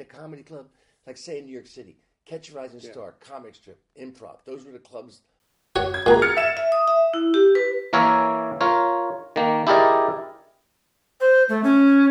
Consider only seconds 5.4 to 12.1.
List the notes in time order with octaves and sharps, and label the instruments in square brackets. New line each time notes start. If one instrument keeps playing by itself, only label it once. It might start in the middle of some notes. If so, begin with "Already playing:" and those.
[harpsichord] F#4 C#5
[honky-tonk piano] G#6
[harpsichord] A#2 F#4 [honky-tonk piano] G#4 A#5
[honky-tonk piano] F6 A6 C#7
E5 E7
[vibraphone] E5
D#6
E5
E4
G4
B4
[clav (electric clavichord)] E3 A#3 A#4 C#5 E5 G#5
F4 A#4 C#5
D#3 A#3
E4 G4 G#4 A#4 D5 D#5
[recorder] C5
A3
C#4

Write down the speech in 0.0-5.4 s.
a comedy club, like say in New York City. Catch a Rising Yeah. Star, Comic Strip, Improv. Those were the clubs